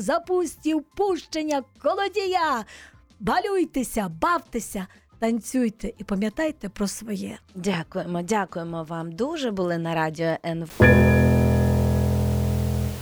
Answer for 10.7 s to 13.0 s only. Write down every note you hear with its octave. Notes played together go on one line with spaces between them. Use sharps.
E1 B4 G#6 A6 D7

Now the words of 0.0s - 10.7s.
запустів, пущення, колодія. Балюйтеся, бавтеся, танцюйте і пам'ятайте про своє. Дякуємо, дякуємо вам дуже. Були на радіо НВ